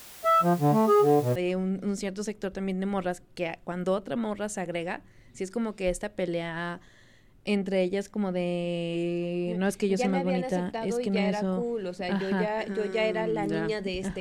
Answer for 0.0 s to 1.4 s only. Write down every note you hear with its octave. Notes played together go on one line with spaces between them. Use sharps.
E5
F3
D3
A3
G#4
D3
B2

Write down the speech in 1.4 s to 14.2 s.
de un, un cierto sector también de morras, que cuando otra morra se agrega, si es como que esta pelea entre ellas como de no es que yo ya soy más bonita, es que y no ya era eso. cool. O sea, yo Ajá. ya, yo ya era la Mm, ya. niña de este